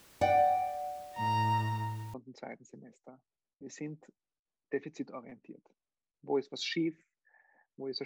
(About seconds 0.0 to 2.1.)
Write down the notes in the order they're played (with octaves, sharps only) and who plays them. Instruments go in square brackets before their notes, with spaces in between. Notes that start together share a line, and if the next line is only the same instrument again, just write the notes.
[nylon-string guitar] D5 F#5 G5
[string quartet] A2 A#5